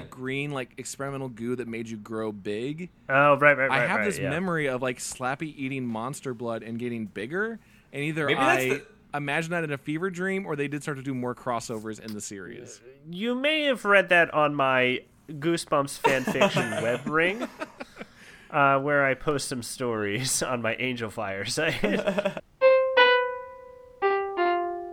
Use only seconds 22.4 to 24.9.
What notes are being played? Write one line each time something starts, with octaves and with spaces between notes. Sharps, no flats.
C5
B4
G4
F4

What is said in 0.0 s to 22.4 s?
that green like experimental goo that made you grow big. Oh, right, right, right. I have right, this yeah. memory of like Slappy eating monster blood and getting bigger, and either Maybe that's I the- imagine that in a fever dream or they did start to do more crossovers in the series. You may have read that on my Goosebumps fanfiction web ring, uh, where I post some stories on my Angel Fire site.